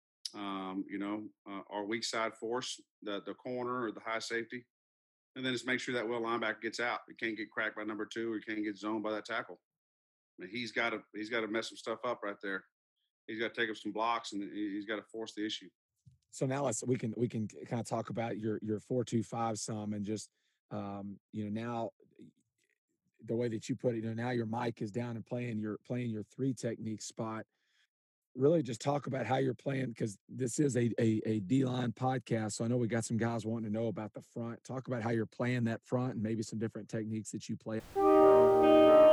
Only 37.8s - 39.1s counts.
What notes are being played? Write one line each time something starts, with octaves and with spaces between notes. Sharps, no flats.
D#4 G4
A#2
A#2
D#4
D3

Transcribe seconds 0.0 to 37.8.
um, you know uh, our weak side force, the the corner or the high safety, and then just make sure that Will linebacker gets out. He can't get cracked by number two, or he can't get zoned by that tackle. I mean, he's got to he's got to mess some stuff up right there. He's got to take up some blocks, and he's got to force the issue. So now let's we can we can kind of talk about your your four two five some and just um, you know now the way that you put it, you know, now your Mike is down and playing your playing your three technique spot. Really just talk about how you're playing because this is a, a, a D line podcast. So I know we got some guys wanting to know about the front. Talk about how you're playing that front and maybe some different techniques that you play